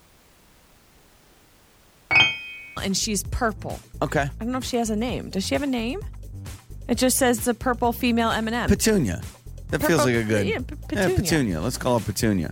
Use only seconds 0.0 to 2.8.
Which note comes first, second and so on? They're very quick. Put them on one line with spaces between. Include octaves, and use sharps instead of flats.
C#7 D#7 G7